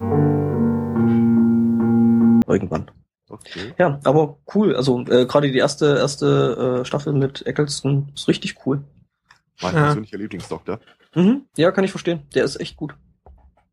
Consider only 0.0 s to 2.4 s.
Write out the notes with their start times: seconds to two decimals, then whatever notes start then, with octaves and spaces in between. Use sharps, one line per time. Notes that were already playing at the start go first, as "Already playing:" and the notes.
Already playing: G2 A#3
0.11 D3
0.53 A#3
0.96 A#2
1.37 A#2
1.80 A#2
2.21 A#2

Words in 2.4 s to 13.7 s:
Irgendwann. Okay. Ja, aber cool. Also äh, gerade die erste erste äh, Staffel mit Eccleston ist richtig cool. Mein Ja. persönlicher Lieblingsdoktor. Mhm. Ja, kann ich verstehen. Der ist echt gut.